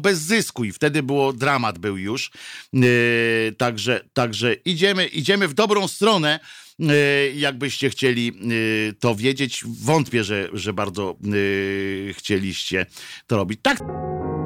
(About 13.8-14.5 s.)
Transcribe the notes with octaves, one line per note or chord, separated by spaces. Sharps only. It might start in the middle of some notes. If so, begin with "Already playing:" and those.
Already playing: F1 D#2 D#3 G#4 C5
F#4
F1 D#3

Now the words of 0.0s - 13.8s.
bez zysku i wtedy było dramat był już. Yy, także, także idziemy, idziemy w dobrą stronę. E, jakbyście chcieli e, to wiedzieć. Wątpię, że, że bardzo e, chcieliście to robić. Tak